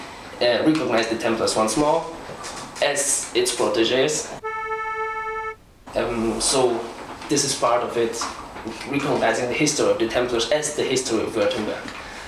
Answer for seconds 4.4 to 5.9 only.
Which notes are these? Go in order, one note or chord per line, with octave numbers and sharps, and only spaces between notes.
A4